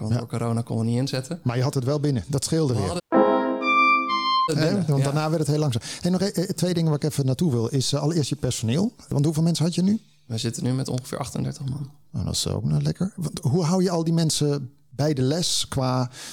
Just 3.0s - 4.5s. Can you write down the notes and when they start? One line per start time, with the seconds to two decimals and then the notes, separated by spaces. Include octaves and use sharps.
3.12 G#3 C4 E4 A#4
3.62 D6
4.09 C6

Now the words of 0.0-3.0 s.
Want Ja. door corona kon we niet inzetten. Maar je had het wel binnen. Dat scheelde We weer.